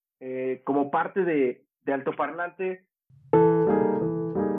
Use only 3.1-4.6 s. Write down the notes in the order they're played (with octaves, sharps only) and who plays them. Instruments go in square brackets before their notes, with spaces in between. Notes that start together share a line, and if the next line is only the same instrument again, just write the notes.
[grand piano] E3 [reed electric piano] A4
[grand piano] G3 A#3 D#4 G#4
E3
G3 A#3 D#4 G#4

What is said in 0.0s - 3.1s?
eh, como parte de, de altoparlantes,